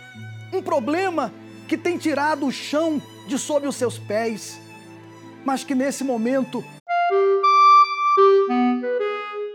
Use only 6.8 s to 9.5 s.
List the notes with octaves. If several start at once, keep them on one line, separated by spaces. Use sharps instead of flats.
F5
G4
D6
D6
G4
B3
B4
G#4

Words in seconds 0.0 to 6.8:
um problema que tem tirado o chão de sob os seus pés, mas que nesse momento